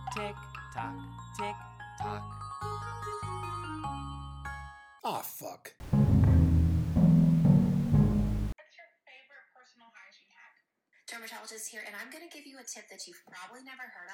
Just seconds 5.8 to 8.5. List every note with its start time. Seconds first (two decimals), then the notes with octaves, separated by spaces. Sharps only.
5.93 C#3 G#3
6.07 G#1 E2 G#2 C3
6.26 D#1 E2 D#3 C4
6.96 E3 F#3 G#3 B3
7.45 D3 F#3 A#3
7.92 G#1 D3 G#3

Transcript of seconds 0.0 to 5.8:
tick tock, tick tock. Ah, fuck.